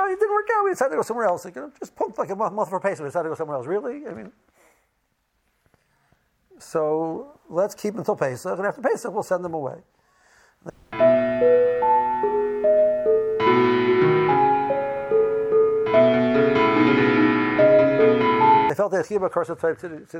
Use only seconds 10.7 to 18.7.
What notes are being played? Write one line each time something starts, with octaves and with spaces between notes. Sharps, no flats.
A2
B2 E5
B4
A5
G#4
D#5
A4
A2
B2 F#4
F#4
D#3
C#3 G#5
C#5
A4
A4
A2
B2 E5
B2
C#3 A4
A2
B2 D#4
C#3
B2
D#4
C#3 D#5
C#3
B2 A4
A2
C#3 A5